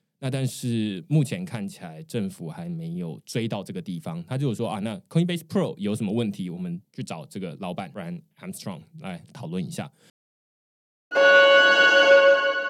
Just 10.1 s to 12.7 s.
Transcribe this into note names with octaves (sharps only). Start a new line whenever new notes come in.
C#5 F#6